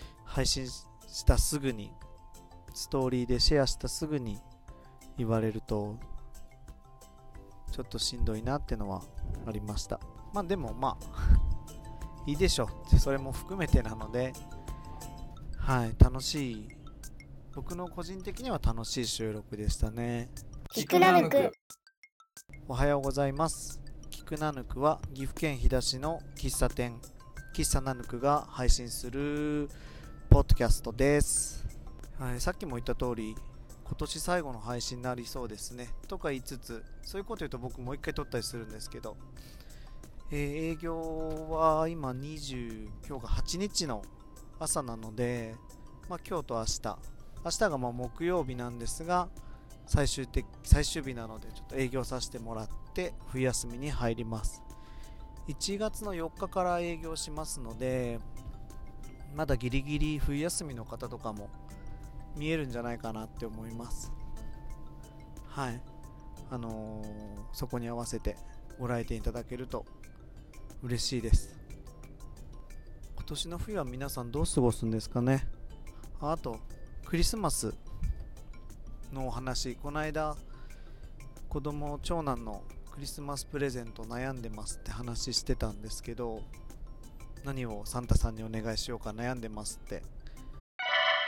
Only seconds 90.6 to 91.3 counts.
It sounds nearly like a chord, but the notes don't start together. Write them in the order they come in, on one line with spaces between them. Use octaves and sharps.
F#5 B5 E5 D5 C6